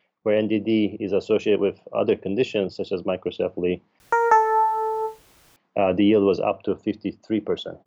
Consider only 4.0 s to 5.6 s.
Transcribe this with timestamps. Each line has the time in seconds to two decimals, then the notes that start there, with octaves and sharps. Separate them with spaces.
4.12 A#4
4.31 A4